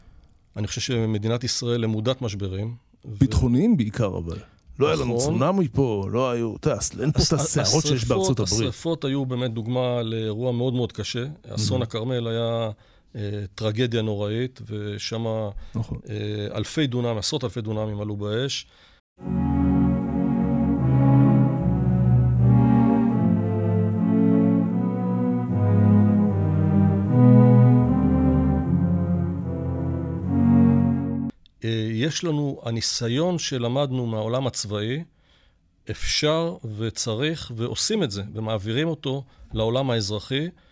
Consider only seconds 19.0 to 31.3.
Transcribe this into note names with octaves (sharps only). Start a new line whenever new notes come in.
D#2 C#3 F#3 A#3 C#4
D2 C#3 F#3 A#3 C#4
C3 E3 G#3 C#4
C#2 B2 F#3
B2 G3 A#3 C#4
G#2 F3 A3
A2 F3 A3 C#4
A#2 F#3 B3
G#2 F3 G#3 B3
G2 D#3 G3
B2 G#3 B3
D#2 D3 G3 C4
F#2 C#3 F3
F2 C3 E3
F#2 C#3 F#3 A#3 C#4